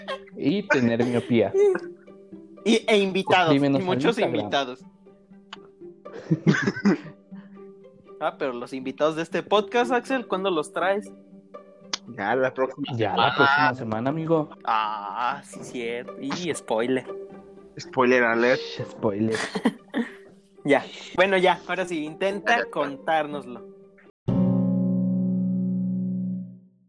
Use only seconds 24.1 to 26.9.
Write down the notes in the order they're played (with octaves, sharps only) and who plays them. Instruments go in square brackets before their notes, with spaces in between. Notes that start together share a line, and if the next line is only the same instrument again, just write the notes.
[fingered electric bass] B2 F#3 G#3 C4